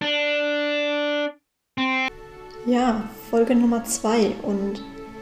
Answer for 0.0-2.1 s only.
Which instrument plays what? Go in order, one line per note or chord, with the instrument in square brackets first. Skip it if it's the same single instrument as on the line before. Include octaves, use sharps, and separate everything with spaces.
[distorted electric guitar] D4
C4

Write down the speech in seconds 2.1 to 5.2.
Ja, Folge Nummer 2 und